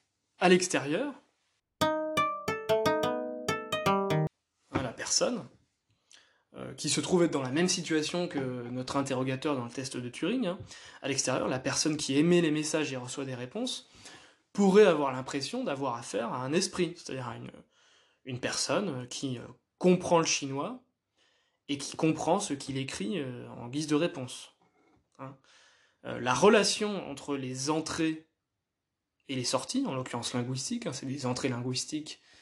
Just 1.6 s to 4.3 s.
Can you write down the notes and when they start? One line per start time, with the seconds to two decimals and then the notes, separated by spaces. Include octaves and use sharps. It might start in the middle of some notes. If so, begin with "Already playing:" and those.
1.81 D#4
2.17 D5
2.48 A4
2.69 A3
2.86 D#4
3.03 B3
3.48 A4
3.72 D#5
3.86 G3
4.10 D#3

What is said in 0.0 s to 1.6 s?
à l'extérieur,